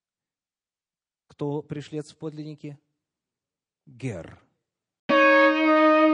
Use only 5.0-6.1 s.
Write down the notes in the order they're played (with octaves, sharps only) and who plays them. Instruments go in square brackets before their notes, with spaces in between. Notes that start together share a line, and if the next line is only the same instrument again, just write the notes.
[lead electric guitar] D#4 [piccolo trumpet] C#5
[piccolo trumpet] D#5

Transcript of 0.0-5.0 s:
кто пришлец в подлиннике? Гер.